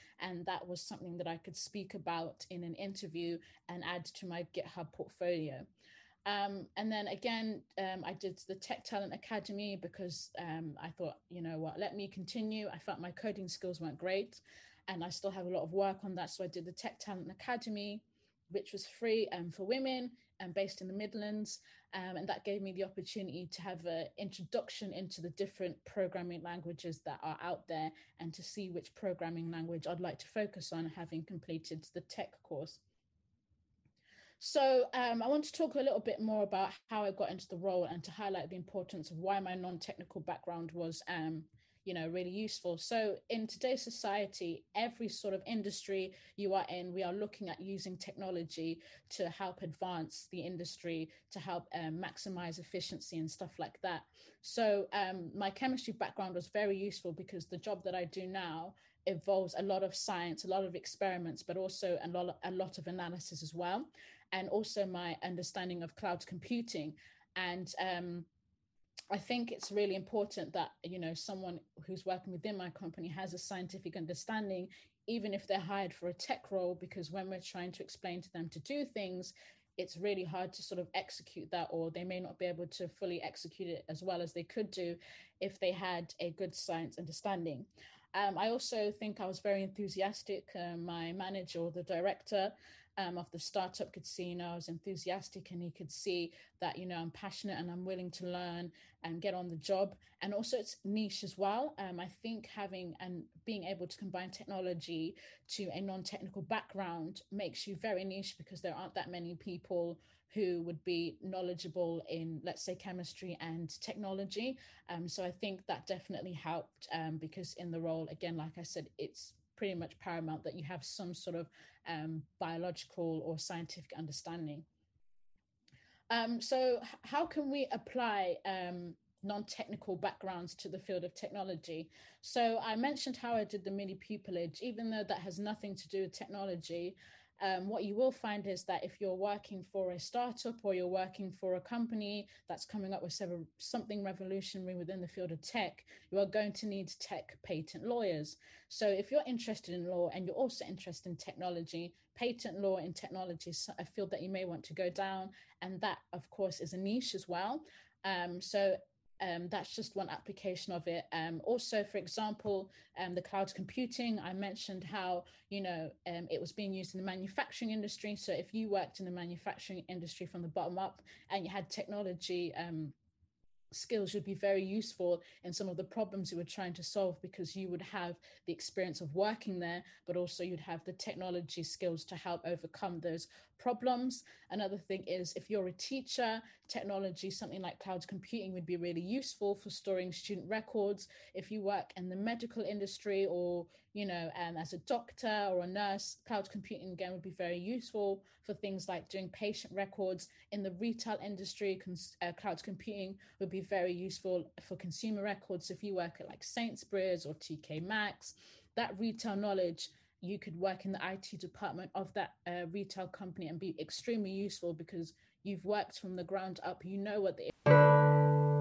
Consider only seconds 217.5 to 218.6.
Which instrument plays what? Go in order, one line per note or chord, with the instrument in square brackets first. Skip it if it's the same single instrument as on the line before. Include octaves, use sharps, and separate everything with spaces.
[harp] D3 B4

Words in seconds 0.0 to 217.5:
And that was something that I could speak about in an interview and add to my GitHub portfolio. Um, and then again, um, I did the Tech Talent Academy because um, I thought, you know what, let me continue. I felt my coding skills weren't great and I still have a lot of work on that. So I did the Tech Talent Academy, which was free um, for women and based in the Midlands. Um, and that gave me the opportunity to have an introduction into the different programming languages that are out there and to see which programming language I'd like to focus on having completed the tech course. So um, I want to talk a little bit more about how I got into the role and to highlight the importance of why my non-technical background was, um, you know, really useful. So in today's society, every sort of industry you are in, we are looking at using technology to help advance the industry, to help um, maximize efficiency and stuff like that. So um, my chemistry background was very useful because the job that I do now involves a lot of science, a lot of experiments, but also a lot, a lot of analysis as well and also my understanding of cloud computing. And um, I think it's really important that you know someone who's working within my company has a scientific understanding, even if they're hired for a tech role, because when we're trying to explain to them to do things, it's really hard to sort of execute that, or they may not be able to fully execute it as well as they could do if they had a good science understanding. Um, I also think I was very enthusiastic. Uh, my manager or the director um, of the startup know, I was enthusiastic and he could see that, you know, I'm passionate and I'm willing to learn and get on the job. And also it's niche as well. Um, I think having and being able to combine technology to a non-technical background makes you very niche because there aren't that many people who would be knowledgeable in, let's say, chemistry and technology. Um, so I think that definitely helped um, because in the role, again, like I said, it's pretty much paramount that you have some sort of um, biological or scientific understanding. Um, so how can we apply um, non-technical backgrounds to the field of technology? So I mentioned how I did the mini pupillage, even though that has nothing to do with technology, um, what you will find is that if you're working for a startup or you're working for a company that's coming up with several, something revolutionary within the field of tech, you are going to need tech patent lawyers. So if you're interested in law and you're also interested in technology, patent law in technology is a field that you may want to go down. And that, of course, is a niche as well. Um, so um, that's just one application of it. Um, also, for example, um, the cloud computing, I mentioned how, you know, um, it was being used in the manufacturing industry. So if you worked in the manufacturing industry from the bottom up and you had technology um, skills would be very useful in some of the problems you were trying to solve because you would have the experience of working there, but also you'd have the technology skills to help overcome those problems. Another thing is if you're a teacher, technology, something like cloud computing would be really useful for storing student records. If you work in the medical industry or, you know, um, as a doctor or a nurse, cloud computing again would be very useful for things like doing patient records. In the retail industry, cons- uh, cloud computing would be very useful for consumer records. If you work at like Sainsbury's or TK Maxx, that retail knowledge you could work in the IT department of that uh, retail company and be extremely useful because you've worked from the ground up, you know what the